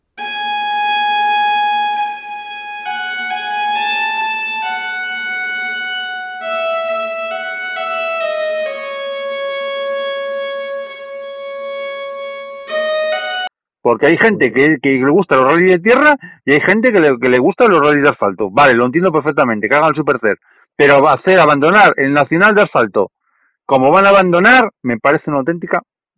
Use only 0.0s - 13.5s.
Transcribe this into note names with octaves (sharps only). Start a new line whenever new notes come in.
G#5
G#5
F#5
G#5
A5
A5
F#5
E5
E5
F#5
E5
D#5
C#5
C#5
D#5
F#5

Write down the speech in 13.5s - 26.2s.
porque hay gente que, le gusta los rallies de tierra y hay gente que le, que le gusta los rallies de asfalto. Vale, lo entiendo perfectamente, que hagan el Supercer. Pero hacer abandonar el Nacional de Asfalto como van a abandonar, me parece una auténtica,